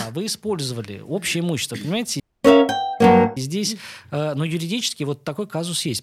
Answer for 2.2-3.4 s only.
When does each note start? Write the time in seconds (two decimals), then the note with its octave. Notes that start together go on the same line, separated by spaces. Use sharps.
2.44 C#4 A#4 E5 F5
2.69 G5
3.00 G2 F#3 A#3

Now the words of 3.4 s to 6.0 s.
И здесь, э, но юридически вот такой казус есть.